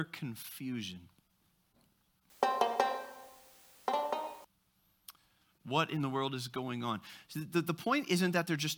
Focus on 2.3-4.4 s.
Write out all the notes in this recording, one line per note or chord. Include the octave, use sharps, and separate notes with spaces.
C4
A#3
C4
C4
D4
D#4